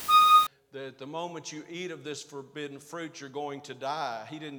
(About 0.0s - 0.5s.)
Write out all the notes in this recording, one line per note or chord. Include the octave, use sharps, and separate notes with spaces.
D#6
D#6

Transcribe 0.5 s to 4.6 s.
that the moment you eat of this forbidden fruit, you're going to die, He didn't